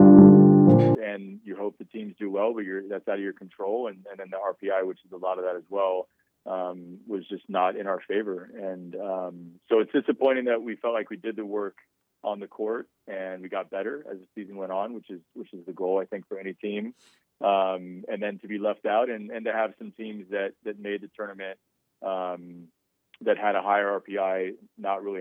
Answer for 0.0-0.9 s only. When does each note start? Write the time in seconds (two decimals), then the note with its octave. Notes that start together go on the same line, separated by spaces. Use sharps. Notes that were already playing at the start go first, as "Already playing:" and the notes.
Already playing: G2 D3 G3 D4 F4
0.17 G2 D3 G3
0.67 A#2 F3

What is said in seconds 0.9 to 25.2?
and you hope the teams do well, but you're, that's out of your control. And, and then the RPI, which is a lot of that as well, um, was just not in our favor. And um, so it's disappointing that we felt like we did the work on the court and we got better as the season went on, which is which is the goal I think for any team. Um, and then to be left out and, and to have some teams that that made the tournament. Um, that had a higher RPI not really